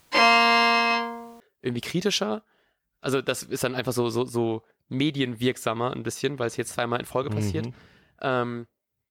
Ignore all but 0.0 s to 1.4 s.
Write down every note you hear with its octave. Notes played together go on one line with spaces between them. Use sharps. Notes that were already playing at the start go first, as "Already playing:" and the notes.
A#3 C6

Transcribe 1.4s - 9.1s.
irgendwie kritischer. Also das ist dann einfach so so so medienwirksamer ein bisschen, weil es jetzt zweimal in Folge passiert. Mhm. Ähm,